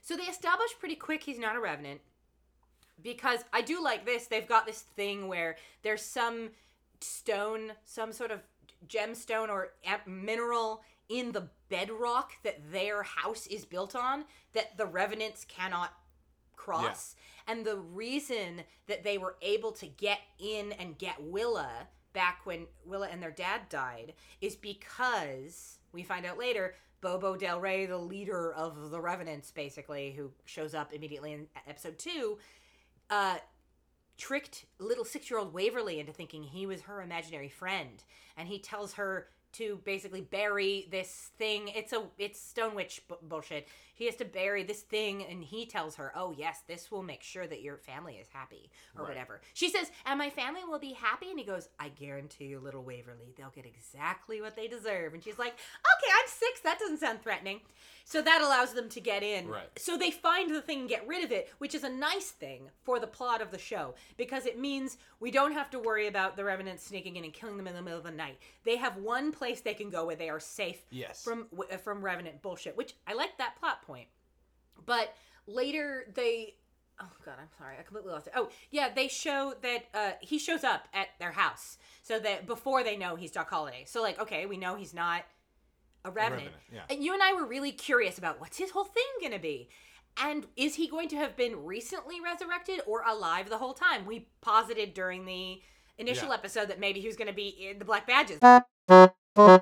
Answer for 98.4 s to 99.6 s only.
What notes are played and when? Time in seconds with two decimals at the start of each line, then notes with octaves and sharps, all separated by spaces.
98.43 B3
98.90 F#3
99.38 G#3
99.46 F#3